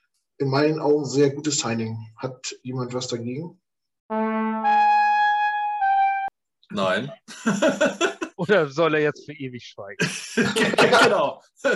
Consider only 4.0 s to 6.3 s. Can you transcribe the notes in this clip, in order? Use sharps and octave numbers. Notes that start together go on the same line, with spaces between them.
A3
G#5
G5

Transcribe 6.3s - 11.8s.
Nein. Oder soll er jetzt für ewig schweigen? genau.